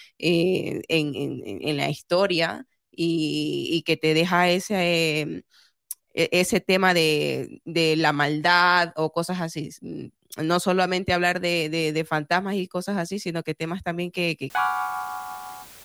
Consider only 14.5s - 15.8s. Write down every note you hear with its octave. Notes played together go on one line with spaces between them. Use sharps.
F#5 G#5 B5 C#6 D6 F6